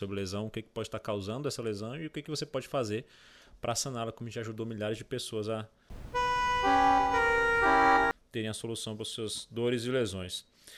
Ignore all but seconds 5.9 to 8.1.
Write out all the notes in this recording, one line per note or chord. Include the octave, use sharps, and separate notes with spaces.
B4
C#4 G4
A#4
C#4 E4 G4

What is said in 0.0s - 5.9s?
sobre lesão, o que, que pode estar causando essa lesão e o que, que você pode fazer para saná-la, como já ajudou milhares de pessoas a